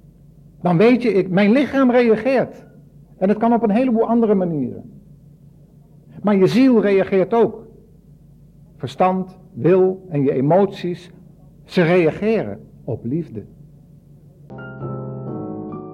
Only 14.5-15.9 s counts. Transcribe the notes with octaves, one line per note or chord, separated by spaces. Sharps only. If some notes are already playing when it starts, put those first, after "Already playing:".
Already playing: C2 C3 F3 G#3
F6
C2 C3 F3 G#3 E6
A1 G#2 D#3 F#3 A3
D#3 F#3 A3 D6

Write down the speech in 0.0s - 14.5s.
Dan weet je, ik, mijn lichaam reageert. En het kan op een heleboel andere manieren. Maar je ziel reageert ook. Verstand, wil en je emoties, ze reageren op liefde.